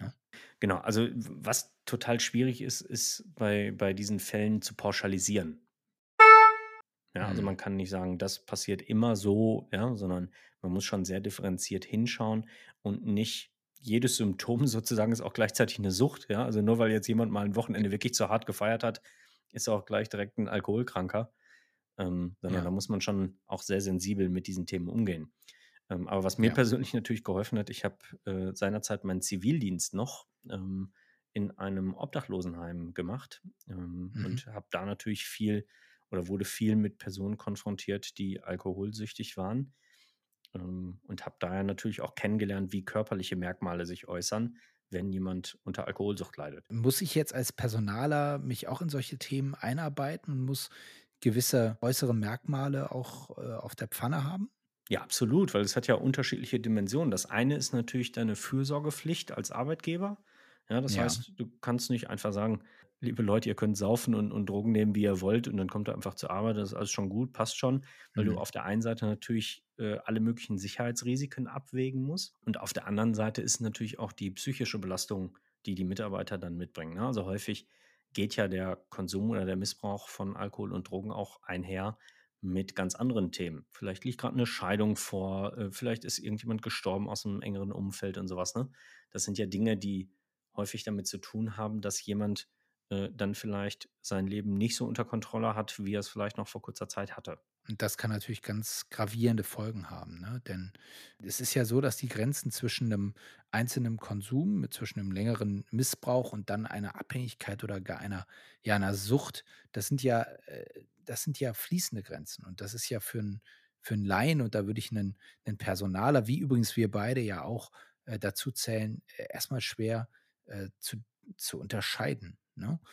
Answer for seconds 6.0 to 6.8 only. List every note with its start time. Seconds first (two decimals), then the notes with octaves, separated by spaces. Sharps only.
6.20 A4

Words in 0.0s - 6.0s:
Ne? Genau, also was total schwierig ist, ist bei, bei diesen Fällen zu pauschalisieren.